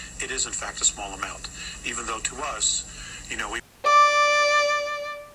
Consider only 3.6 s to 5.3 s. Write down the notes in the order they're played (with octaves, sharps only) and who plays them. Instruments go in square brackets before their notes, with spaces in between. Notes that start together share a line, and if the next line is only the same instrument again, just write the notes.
[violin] D5 [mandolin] D6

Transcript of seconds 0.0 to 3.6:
it is in fact a small amount. Even though to us, you know, we